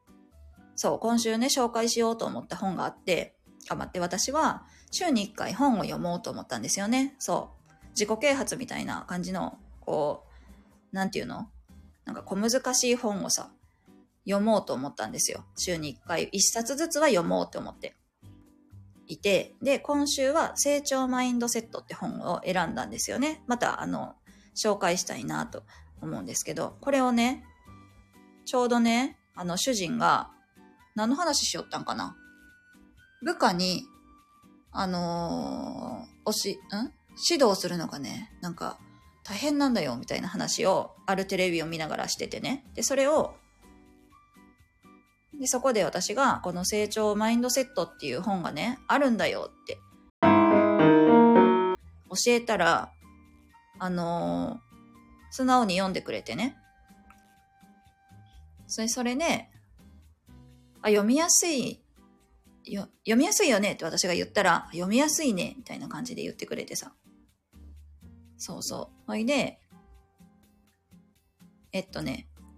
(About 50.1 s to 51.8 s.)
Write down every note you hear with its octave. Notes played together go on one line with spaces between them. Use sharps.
G#2 E4
G#3
D#3
A#3
F#3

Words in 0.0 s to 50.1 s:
そう、今週ね、紹介しようと思った本があって、あ、待って、私は週に一回本を読もうと思ったんですよね。そう。自己啓発みたいな感じの、こう、なんていうの？なんか小難しい本をさ、読もうと思ったんですよ。週に一回、一冊ずつは読もうって思っていて、で、今週は成長マインドセットって本を選んだんですよね。また、あの、紹介したいなと思うんですけど、これをね、ちょうどね、あの、主人が、何の話しよったんかな？部下に、あのー、おし、ん？指導するのがね、なんか、大変なんだよ、みたいな話を、あるテレビを見ながらしててね。で、それを、で、そこで私が、この成長マインドセットっていう本がね、あるんだよって